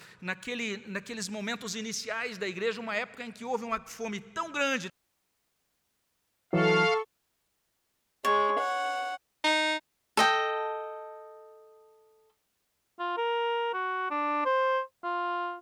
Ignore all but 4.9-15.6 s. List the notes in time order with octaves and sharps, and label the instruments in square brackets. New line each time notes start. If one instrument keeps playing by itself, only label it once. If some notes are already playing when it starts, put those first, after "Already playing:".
[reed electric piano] E3 F#3 [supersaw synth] A4 C#6 [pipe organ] F5
[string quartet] G#3 [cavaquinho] C#5
[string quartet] F#5
[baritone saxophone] D#4
[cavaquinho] A4 D#5 G5
[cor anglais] F4
A#4
F#4
D4
C5
F4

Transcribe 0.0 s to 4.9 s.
naquele, naqueles momentos iniciais da igreja, uma época em que houve uma fome tão grande,